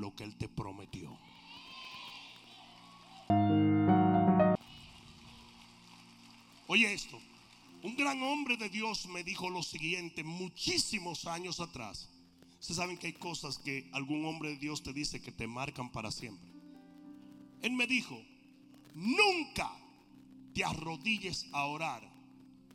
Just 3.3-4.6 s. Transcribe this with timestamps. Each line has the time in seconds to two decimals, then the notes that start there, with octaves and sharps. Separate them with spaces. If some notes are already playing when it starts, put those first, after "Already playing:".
Already playing: G#2 F5
3.49 D#3
3.88 F#3 F#5
4.14 F5
4.28 F#3
4.39 D#5